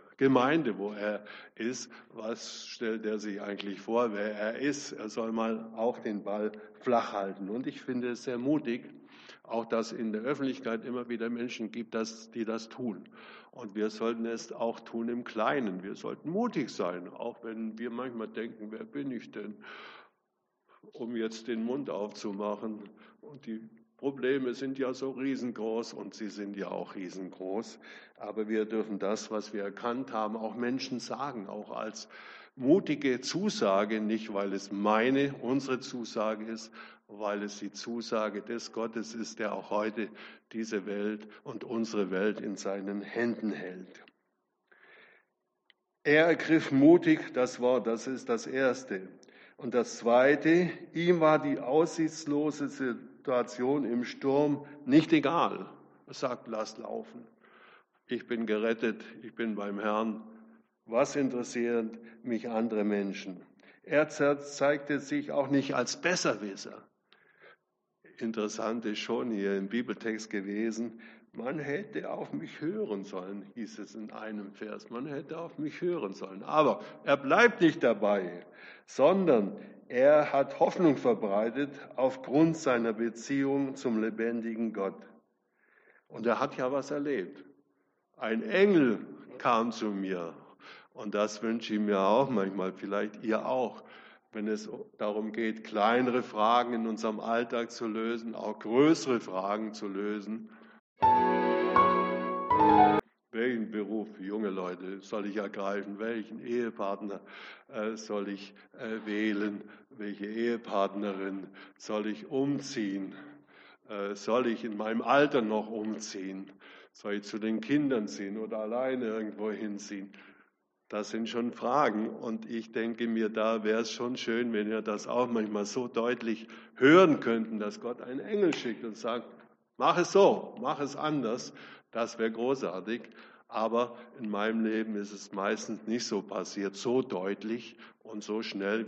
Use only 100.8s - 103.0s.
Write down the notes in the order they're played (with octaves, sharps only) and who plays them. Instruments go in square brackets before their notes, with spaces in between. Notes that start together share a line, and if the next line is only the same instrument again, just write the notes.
[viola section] F#3 B3 E4 G#4 C#5 [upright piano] A5
[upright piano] C#6
[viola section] D#3 G#3 D#4 A4 [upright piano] B5
[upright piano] A5
G#5
F#5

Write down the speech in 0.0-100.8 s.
Gemeinde, wo er ist. Was stellt er sich eigentlich vor, wer er ist? Er soll mal auch den Ball flach halten. Und ich finde es sehr mutig, auch dass in der Öffentlichkeit immer wieder Menschen gibt, dass, die das tun. Und wir sollten es auch tun im Kleinen. Wir sollten mutig sein, auch wenn wir manchmal denken, wer bin ich denn, um jetzt den Mund aufzumachen. Und die Probleme sind ja so riesengroß und sie sind ja auch riesengroß. Aber wir dürfen das, was wir erkannt haben, auch Menschen sagen, auch als mutige Zusage, nicht weil es meine, unsere Zusage ist, weil es die Zusage des Gottes ist, der auch heute diese Welt und unsere Welt in seinen Händen hält. Er ergriff mutig das Wort, das ist das Erste. Und das Zweite, ihm war die aussichtslose Situation im Sturm nicht egal. Er sagt, lass laufen. Ich bin gerettet, ich bin beim Herrn. Was interessieren mich andere Menschen? Er zeigte sich auch nicht als Besserwisser interessant ist schon hier im Bibeltext gewesen, man hätte auf mich hören sollen, hieß es in einem Vers. Man hätte auf mich hören sollen. Aber er bleibt nicht dabei, sondern er hat Hoffnung verbreitet aufgrund seiner Beziehung zum lebendigen Gott. Und er hat ja was erlebt. Ein Engel kam zu mir. Und das wünsche ich mir auch manchmal, vielleicht ihr auch wenn es darum geht, kleinere Fragen in unserem Alltag zu lösen, auch größere Fragen zu lösen.